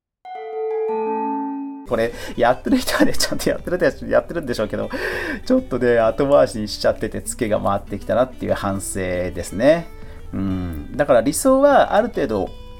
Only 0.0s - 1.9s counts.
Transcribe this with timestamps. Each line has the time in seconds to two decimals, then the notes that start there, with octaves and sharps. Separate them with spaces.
0.25 F#5
0.35 A4 F5
0.53 A4
0.71 A4 G#5
0.88 A3 A5
1.06 C#4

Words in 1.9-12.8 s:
これやってる人はねちゃんとやってるやってるんでしょうけどちょっとね後回しにしちゃっててツケが回ってきたなっていう反省ですね。うん。だから理想はある程度